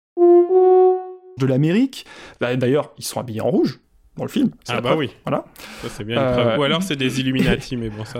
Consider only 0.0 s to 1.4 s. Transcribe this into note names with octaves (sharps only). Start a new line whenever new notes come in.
F4
F#4